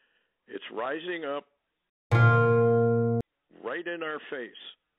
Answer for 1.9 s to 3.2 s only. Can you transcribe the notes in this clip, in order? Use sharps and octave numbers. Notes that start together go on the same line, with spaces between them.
A#2 F4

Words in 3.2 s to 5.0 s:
right in our face.